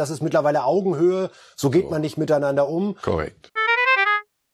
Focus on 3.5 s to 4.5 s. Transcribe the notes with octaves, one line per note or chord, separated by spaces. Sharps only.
A4
A#4
B4
C5
G4
G#4